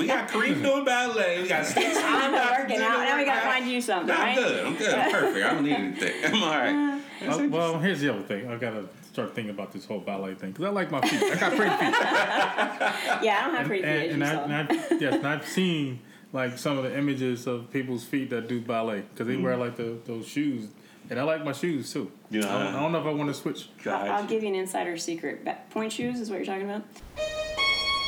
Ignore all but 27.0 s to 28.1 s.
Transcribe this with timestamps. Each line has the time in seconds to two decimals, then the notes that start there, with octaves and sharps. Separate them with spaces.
27.19 D#5
27.56 C#6